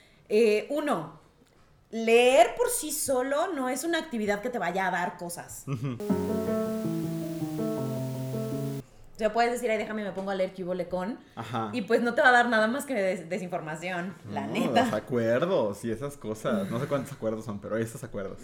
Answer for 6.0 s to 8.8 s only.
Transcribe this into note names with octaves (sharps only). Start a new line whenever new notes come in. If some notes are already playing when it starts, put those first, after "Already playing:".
Already playing: G#3
F#2
A3
A3
A3
E3
E3
D#4
D#3
A3
C3
C3
C3
A3
C#3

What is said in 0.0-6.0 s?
eh, uno, leer por sí solo no es una actividad que te vaya a dar cosas.